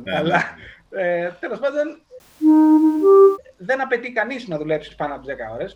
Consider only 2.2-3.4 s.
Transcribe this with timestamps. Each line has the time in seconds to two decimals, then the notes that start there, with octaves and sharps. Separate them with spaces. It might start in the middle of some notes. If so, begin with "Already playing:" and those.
2.42 D#4
2.81 D#4
3.01 G4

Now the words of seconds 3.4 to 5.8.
δεν απαιτεί κανείς να δουλέψει πάνω από 10 ώρες.